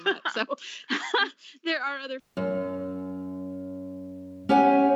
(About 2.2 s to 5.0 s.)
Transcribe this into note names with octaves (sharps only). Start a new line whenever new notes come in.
F#2
C#4 G4 C#5 F#5 G#5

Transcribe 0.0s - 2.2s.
that. So there are other